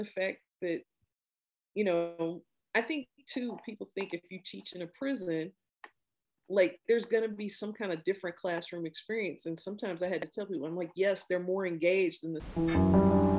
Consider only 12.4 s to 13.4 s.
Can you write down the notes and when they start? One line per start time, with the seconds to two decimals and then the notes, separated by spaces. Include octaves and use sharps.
12.56 E3
12.75 F#2
12.93 G3
13.11 D4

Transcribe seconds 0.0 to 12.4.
the fact that, you know, I think too, people think if you teach in a prison, like there's going to be some kind of different classroom experience. And sometimes I had to tell people, I'm like, yes, they're more engaged than the